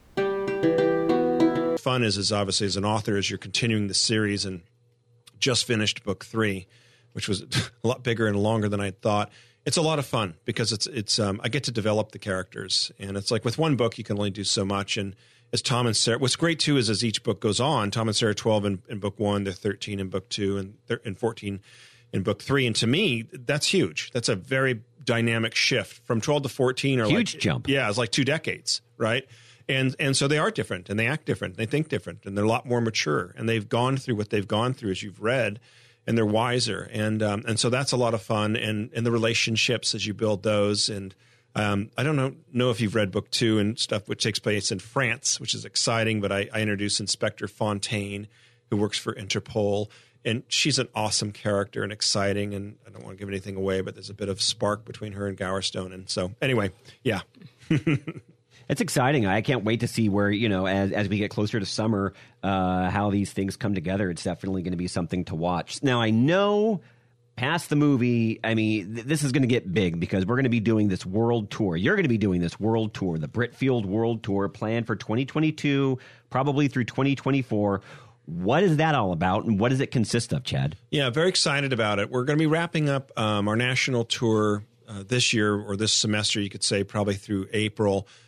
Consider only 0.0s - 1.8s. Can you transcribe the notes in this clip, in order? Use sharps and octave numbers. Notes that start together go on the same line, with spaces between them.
G3 G4
G4
E3
G4
B3 F#4
E4
E3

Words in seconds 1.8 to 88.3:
fun is is obviously as an author as you're continuing the series and just finished book three, which was a lot bigger and longer than I thought. It's a lot of fun because it's it's um, I get to develop the characters and it's like with one book you can only do so much and as Tom and Sarah, what's great too is as each book goes on, Tom and Sarah twelve in, in book one, they're thirteen in book two, and they're in fourteen in book three. And to me, that's huge. That's a very dynamic shift from twelve to fourteen. Or huge like, jump. Yeah, it's like two decades, right? And and so they are different, and they act different, they think different, and they're a lot more mature, and they've gone through what they've gone through, as you've read, and they're wiser, and um, and so that's a lot of fun, and and the relationships as you build those, and um, I don't know know if you've read book two and stuff, which takes place in France, which is exciting. But I, I introduce Inspector Fontaine, who works for Interpol, and she's an awesome character and exciting. And I don't want to give anything away, but there's a bit of spark between her and Gowerstone. And so, anyway, yeah. It's exciting. I can't wait to see where you know as as we get closer to summer, uh, how these things come together. It's definitely going to be something to watch. Now I know past the movie, I mean, th- this is going to get big because we're going to be doing this world tour. You're going to be doing this world tour, the Britfield World Tour, planned for 2022, probably through 2024. What is that all about, and what does it consist of, Chad? Yeah, very excited about it. We're going to be wrapping up um, our national tour uh, this year or this semester, you could say, probably through April.